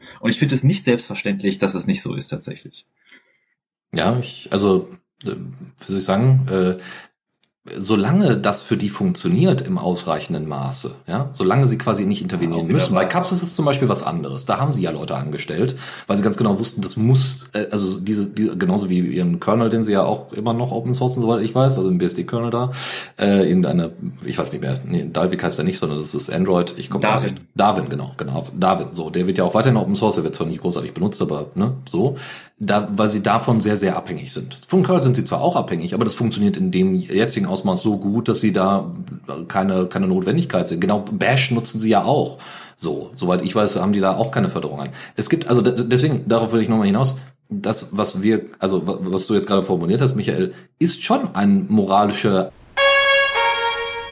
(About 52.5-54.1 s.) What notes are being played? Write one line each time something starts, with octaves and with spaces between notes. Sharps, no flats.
C#5
C#5
A#4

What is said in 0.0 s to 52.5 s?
Und ich finde es nicht selbstverständlich, dass es nicht so ist tatsächlich. Ja, ich, also, äh, wie soll ich sagen, äh, solange das für die funktioniert im ausreichenden Maße, ja, solange sie quasi nicht intervenieren müssen. Bei Cups ist es zum Beispiel was anderes. Da haben sie ja Leute angestellt, weil sie ganz genau wussten, das muss, äh, also diese, diese genauso wie ihren Kernel, den sie ja auch immer noch Open Sourcen, soweit ich weiß, also im BSD-Kernel da, äh, irgendeine, ich weiß nicht mehr, nee, Dalvik heißt er nicht, sondern das ist Android. Ich komme Darwin. Darwin, genau, genau, Darwin. So, der wird ja auch weiterhin Open Source, der wird zwar nicht großartig benutzt, aber ne, so da, weil sie davon sehr, sehr abhängig sind. Von Curl sind sie zwar auch abhängig, aber das funktioniert in dem jetzigen Ausmaß so gut, dass sie da keine, keine Notwendigkeit sind. Genau, Bash nutzen sie ja auch. So, soweit ich weiß, haben die da auch keine Förderung an. Es gibt, also deswegen, darauf will ich nochmal hinaus, das, was wir, also was du jetzt gerade formuliert hast, Michael, ist schon eine moralische